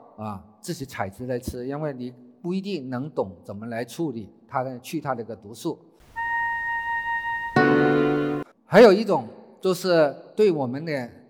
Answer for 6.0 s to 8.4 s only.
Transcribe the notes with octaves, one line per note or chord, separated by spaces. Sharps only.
A#5
D3 B3 F4 F#4 C5